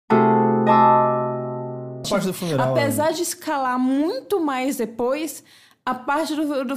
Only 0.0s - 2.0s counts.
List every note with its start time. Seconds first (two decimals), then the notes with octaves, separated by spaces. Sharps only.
0.10 C3 A3 E4 F#4 G#4 A4
0.67 D#5 G#5 A5 C6 D6 E6